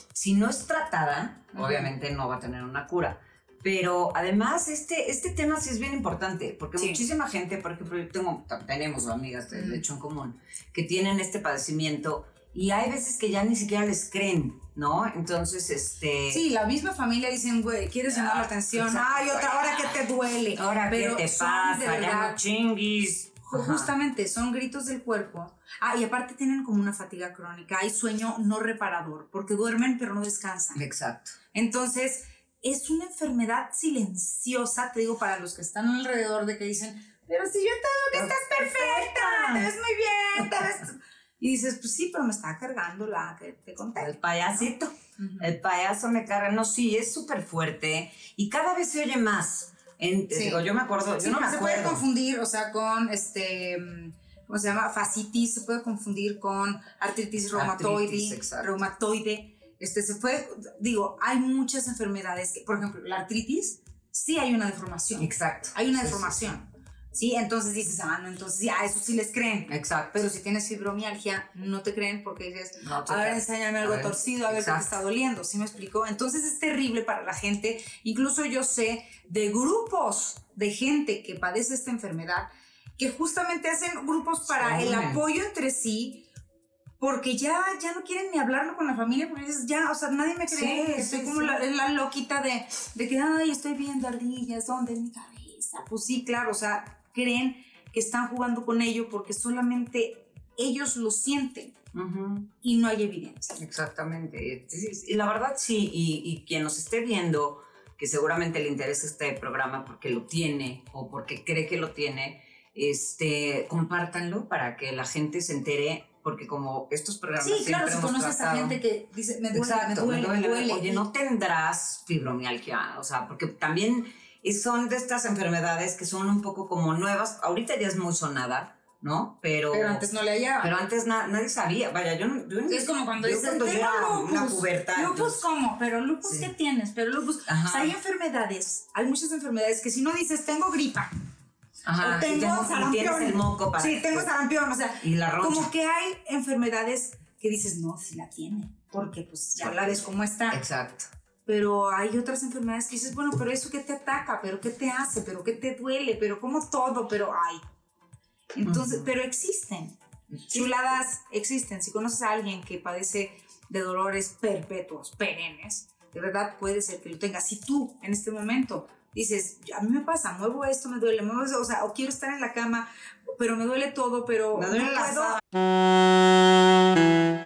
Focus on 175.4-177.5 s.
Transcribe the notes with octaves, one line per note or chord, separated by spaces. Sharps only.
F#3
E3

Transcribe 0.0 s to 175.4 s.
Si no es tratada, obviamente no va a tener una cura. Pero además, este, este tema sí es bien importante, porque muchísima gente, por ejemplo, yo tengo, tenemos amigas de hecho en común que tienen este padecimiento y hay veces que ya ni siquiera les creen, ¿no? Entonces, este... Sí, la misma familia dicen, güey, quieres llamar la atención, ay, otra hora que te duele. Ahora, ¿qué te pasa? Ya no chinguis. Justamente, son gritos del cuerpo. Ah, y aparte tienen como una fatiga crónica, hay sueño no reparador, porque duermen pero no descansan. Exacto. Entonces, es una enfermedad silenciosa, te digo, para los que están alrededor de que dicen, pero si yo te que estás perfecta, te ves muy bien, te ves... Y dices, pues sí, pero me está cargando la que te conté. El payasito. El payaso me carga. No, sí, es súper fuerte. Y cada vez se oye más. Digo, yo me acuerdo, yo no me se puede confundir, o sea, con este... ¿Cómo se llama? Fascitis, se puede confundir con artritis reumatoide. reumatoide este, se fue, digo, hay muchas enfermedades que, por ejemplo, la artritis, sí hay una deformación. Exacto. Hay una deformación. Sí, entonces dices, ah, no, entonces ya, eso sí les creen. Exacto. Pero si tienes fibromialgia, no te creen porque dices, a ver, enséñame algo torcido, a ver qué te está doliendo. ¿Sí me explicó? Entonces es terrible para la gente. Incluso yo sé de grupos de gente que padece esta enfermedad que justamente hacen grupos para el apoyo entre sí, porque ya, ya no quieren ni hablarlo con la familia, porque dices, ya, o sea, nadie me cree, estoy como La, la, loquita de, de que, ay, estoy viendo ardillas, ¿dónde? En mi cabeza. Pues sí, claro, o sea, creen que están jugando con ello porque solamente ellos lo sienten. Y no hay evidencia. Exactamente. Y la verdad sí, y, y, quien nos esté viendo, que seguramente le interesa este programa porque lo tiene o porque cree que lo tiene, este, compártanlo para que la gente se entere porque como estos programas sí, claro, si conoces a gente que dice, me duele, me duele, me duele, Oye, no tendrás fibromialgia, o sea, porque también son de estas enfermedades que son un poco como nuevas, ahorita ya es muy sonada, ¿no? Pero, pero antes no le hallaba. Pero antes nadie sabía, vaya, yo, yo Es como cuando dicen, cuando era lupus, una pubertad. Lupus, ¿cómo? Pero lupus, ¿qué tienes? Pero lupus, o sea, hay enfermedades, hay muchas enfermedades que si no dices, tengo gripa, Ajá, tengo sarampión. el moco para sí, tengo sarampión, o sea, y la como que hay enfermedades que dices, no, si la tiene, porque pues ya la ves cómo está. Exacto. Pero hay otras enfermedades que dices, bueno, pero eso qué te ataca, pero qué te hace, pero qué te duele, pero como todo, pero hay. Entonces, pero existen. Chuladas existen. Si conoces a alguien que padece de dolores perpetuos, perennes, de verdad puede ser que lo tenga. Si tú en este momento dices, a mí me pasa, muevo esto, me duele, muevo eso, o sea, o quiero estar en la cama, pero me duele todo, pero no puedo,